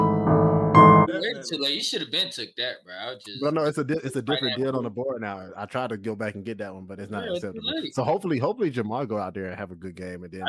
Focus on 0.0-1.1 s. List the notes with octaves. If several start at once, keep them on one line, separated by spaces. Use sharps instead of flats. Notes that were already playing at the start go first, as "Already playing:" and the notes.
Already playing: G#1 G#2 E3 A3 B5
G#1 G#2 E3 A3
G#1 G#2 E3 A3 C6